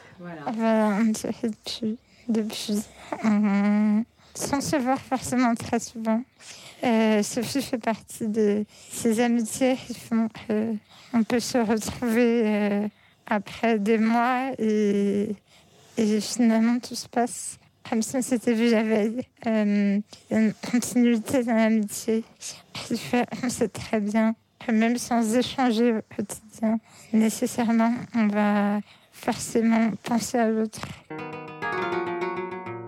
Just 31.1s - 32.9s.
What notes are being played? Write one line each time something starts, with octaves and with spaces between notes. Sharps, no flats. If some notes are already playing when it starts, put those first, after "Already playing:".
Already playing: D#3 F#3 A#4
B3
B3
B3
A#3 G#4
F#4
F#3 F4
F3 F#4
F3
F#3 F#4
F#3
F#3
A#2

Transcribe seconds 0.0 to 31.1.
Voilà, voilà on se fait depuis, depuis sans se voir forcément très souvent. Euh, Sophie fait partie de ces amitiés qui font qu'on peut se retrouver euh, après des mois et, et, finalement tout se passe comme si on s'était vu la veille. Euh, une continuité dans l'amitié qui fait on sait très bien que même sans échanger au quotidien, nécessairement, on va forcément penser à l'autre